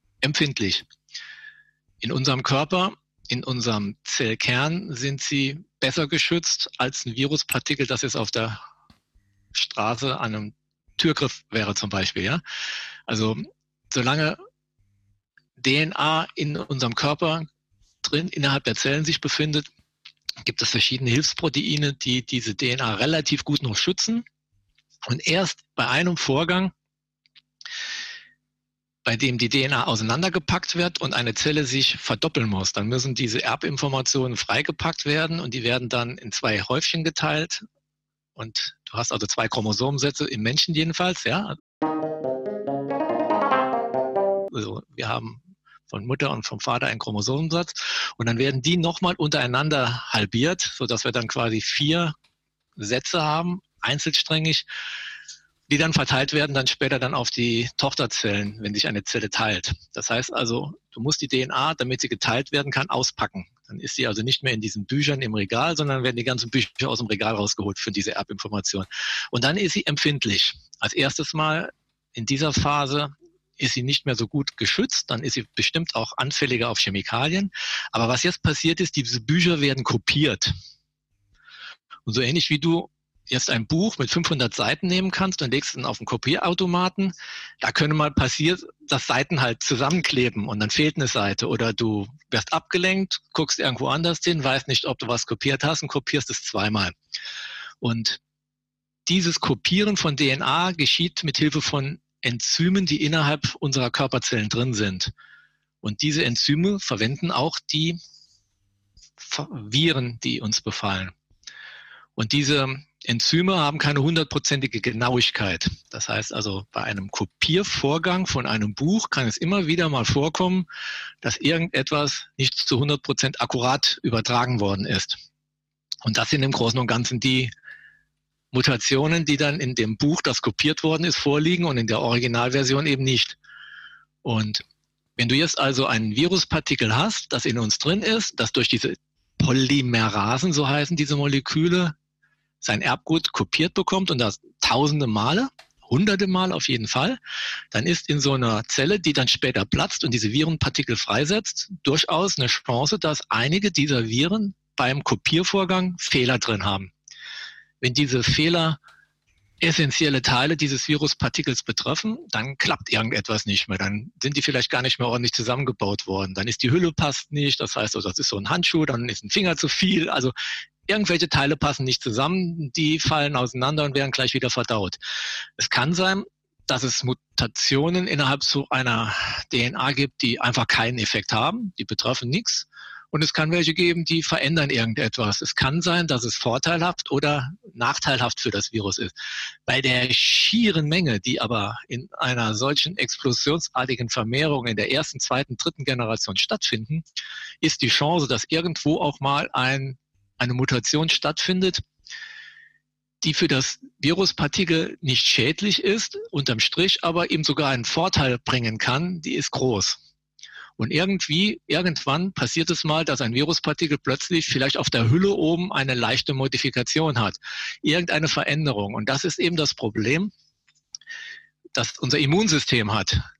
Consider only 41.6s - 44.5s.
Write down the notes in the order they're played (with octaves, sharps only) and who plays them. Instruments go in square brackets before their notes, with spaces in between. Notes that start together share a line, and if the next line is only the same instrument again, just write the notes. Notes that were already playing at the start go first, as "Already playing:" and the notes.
[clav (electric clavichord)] D#3 D#4
D#3
C3
G#3
C#3
A#3 C#4
D#4
A#2 F4
D#4
G#3 D#4
C#4
C3 C4
A#3
C3
G3